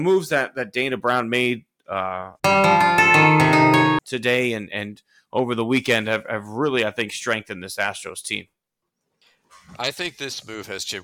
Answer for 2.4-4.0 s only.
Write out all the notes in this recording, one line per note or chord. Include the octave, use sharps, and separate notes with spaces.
G3
F3
F4
A4
D#3
C3
D#4
C#5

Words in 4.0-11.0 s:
today and and over the weekend have, have really, I think, strengthened this Astros team. I think this move has Jim